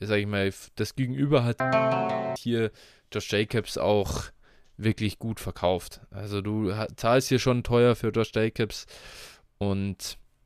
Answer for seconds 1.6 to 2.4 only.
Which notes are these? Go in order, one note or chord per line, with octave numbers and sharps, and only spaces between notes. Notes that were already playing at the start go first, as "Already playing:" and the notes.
Already playing: C3 C4
A3
F#3
C3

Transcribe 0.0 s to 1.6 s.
sag ich mal, das Gegenüber hat